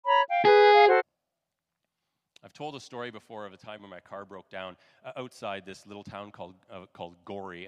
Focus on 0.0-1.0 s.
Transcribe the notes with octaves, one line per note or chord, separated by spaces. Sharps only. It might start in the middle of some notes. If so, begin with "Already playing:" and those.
C#5 A#5 B5
F5 G5
G#4 B4
F5
F#4 A4 C5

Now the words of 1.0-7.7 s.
I've told a story before of a time when my car broke down uh, outside this little town called, uh, called Gorey.